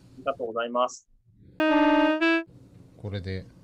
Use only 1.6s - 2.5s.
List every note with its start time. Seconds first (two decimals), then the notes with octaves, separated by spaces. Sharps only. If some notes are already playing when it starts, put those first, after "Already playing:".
Already playing: D#4
1.70 D4
2.21 E4